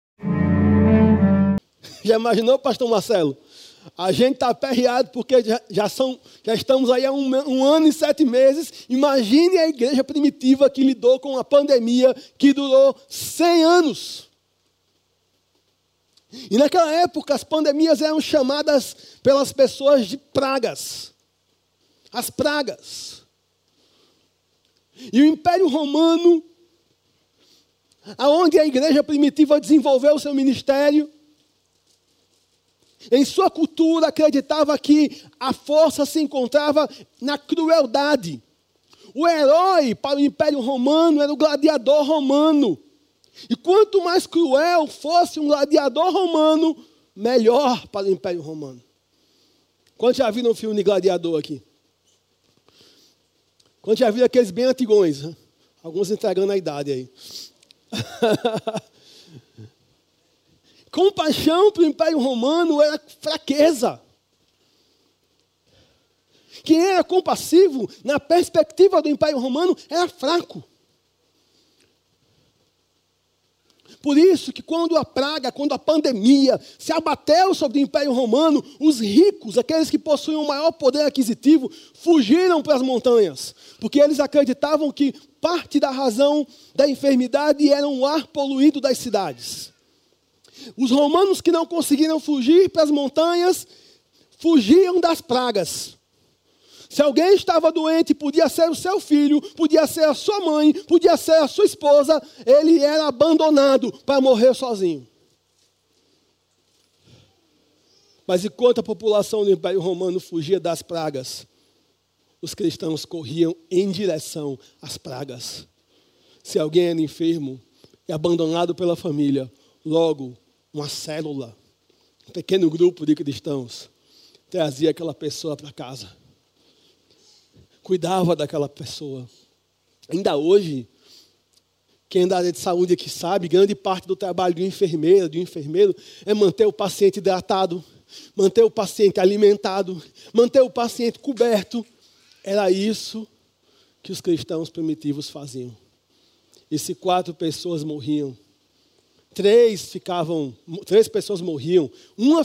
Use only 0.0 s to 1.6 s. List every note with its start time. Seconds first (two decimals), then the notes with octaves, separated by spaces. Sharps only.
0.22 F#2 D3 F3 G#3
0.85 A3
1.17 G3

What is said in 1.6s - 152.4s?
Já imaginou, pastor Marcelo? A gente está aperreado porque já, já, são, já estamos aí há um, um, ano e sete meses. Imagine a igreja primitiva que lidou com uma pandemia que durou 100 anos. E naquela época as pandemias eram chamadas pelas pessoas de pragas. As pragas. E o Império Romano, aonde a igreja primitiva desenvolveu o seu ministério, em sua cultura acreditava que a força se encontrava na crueldade. O herói para o Império Romano era o gladiador romano. E quanto mais cruel fosse um gladiador romano, melhor para o Império Romano. Quantos já viram um filme de gladiador aqui? Quantos já viram aqueles bem antigões? Né? Alguns entregando a idade aí. Compaixão para o Império Romano era fraqueza. Quem era compassivo, na perspectiva do Império Romano, era fraco. Por isso que quando a praga, quando a pandemia se abateu sobre o Império Romano, os ricos, aqueles que possuíam o maior poder aquisitivo, fugiram para as montanhas, porque eles acreditavam que parte da razão da enfermidade era o ar poluído das cidades. Os romanos que não conseguiram fugir para as montanhas, fugiam das pragas. Se alguém estava doente, podia ser o seu filho, podia ser a sua mãe, podia ser a sua esposa, ele era abandonado para morrer sozinho. Mas enquanto a população do Império Romano fugia das pragas, os cristãos corriam em direção às pragas. Se alguém era enfermo e abandonado pela família, logo uma célula, um pequeno grupo de cristãos, trazia aquela pessoa para casa. Cuidava daquela pessoa. Ainda hoje, quem é da área de saúde aqui sabe, grande parte do trabalho de um enfermeiro, de um enfermeiro, é manter o paciente hidratado, manter o paciente alimentado, manter o paciente coberto. Era isso que os cristãos primitivos faziam. E se quatro pessoas morriam, três ficavam, três pessoas morriam, uma